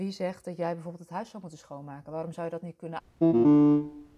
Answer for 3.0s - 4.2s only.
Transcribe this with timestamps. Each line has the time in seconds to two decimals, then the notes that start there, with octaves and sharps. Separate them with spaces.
3.21 E3
3.33 A#2
3.44 D3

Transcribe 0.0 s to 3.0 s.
wie zegt dat jij bijvoorbeeld het huis zou moeten schoonmaken? Waarom zou je dat niet kunnen